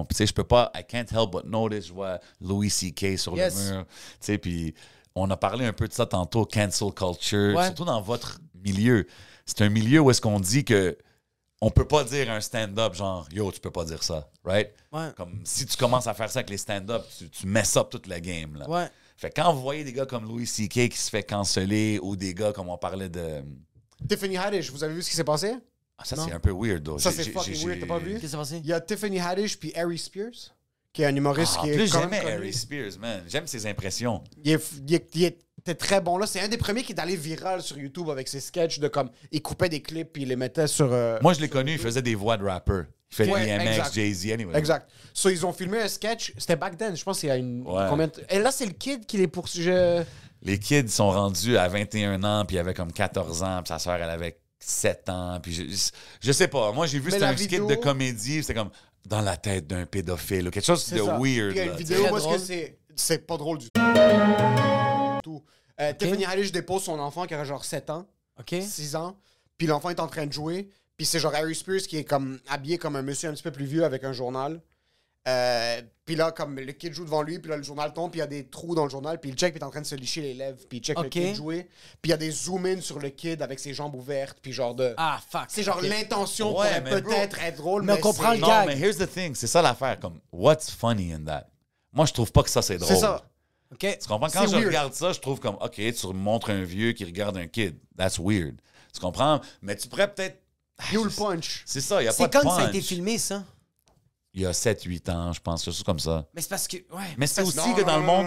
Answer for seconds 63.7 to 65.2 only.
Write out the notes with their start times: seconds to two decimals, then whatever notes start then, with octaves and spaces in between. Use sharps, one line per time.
63.75 A#3
63.95 D#5
64.09 G#3
64.38 B2
64.57 C#4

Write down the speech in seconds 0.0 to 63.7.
Puis tu sais, je peux pas, I can't help but notice, je vois Louis C.K. sur Yes. le mur. Tu sais, puis on a parlé un peu de ça tantôt, cancel culture, Ouais. surtout dans votre milieu. C'est un milieu où est-ce qu'on dit que on peut pas dire un stand-up genre yo tu peux pas dire ça right? Ouais. comme si tu commences à faire ça avec les stand-up tu, tu mess up toute la game là Ouais. fait que quand vous voyez des gars comme Louis C.K. qui se fait canceller ou des gars comme on parlait de Tiffany Haddish, vous avez vu ce qui s'est passé? ah, ça c'est un peu weird though. Ça, c'est fucking weird, t'as pas vu? Qu'est-ce qui s'est passé? Il y a Tiffany Haddish puis Harry Spears, qui est un humoriste Ah, qui est. plus j'aimais. Harry Spears man j'aime ses impressions Il, est, il, est- il était très bon là. C'est un des premiers qui est allé viral sur YouTube avec ses sketchs de comme. Il coupait des clips puis il les mettait sur. euh, moi je l'ai connu il faisait des voix de rapper il fait Ouais, DMX exact. Jay-Z anyway Exact. So, ils ont filmé un sketch. C'était back then, je pense qu'il y a une. Ouais. Combien de- Et là, c'est le kid qui les poursuivait. les kids sont rendus à 21 ans puis il avait comme 14 ans puis sa soeur elle avait 7 ans puis je, je, je sais pas moi j'ai vu c'était un skit vidéo- de comédie c'était comme dans la tête d'un pédophile ou quelque chose de ça. weird Puis Il y a là, une vidéo parce que c'est c'est pas drôle du